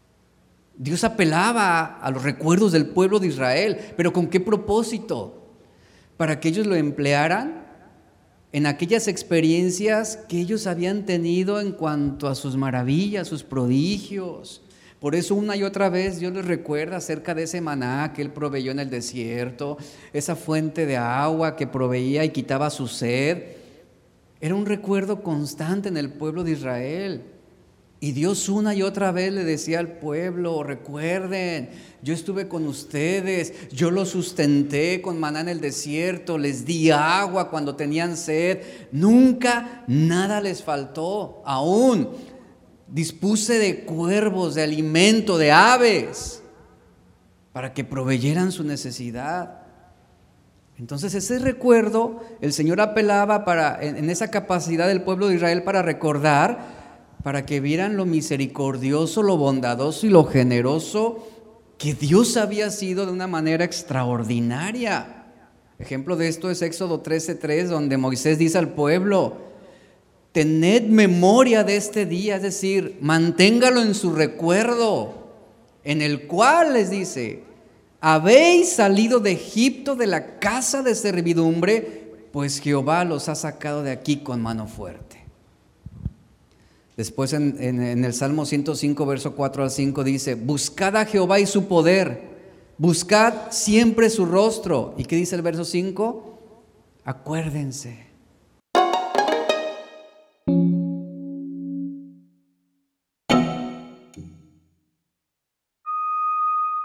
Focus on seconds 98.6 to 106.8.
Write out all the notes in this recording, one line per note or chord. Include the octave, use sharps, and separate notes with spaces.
F4 C#5 F#5
A#5
C#3 G#5
D#4 A#4
D#5
F3 C#4
E3 F#3 B3 F4 D#5 E5
D#6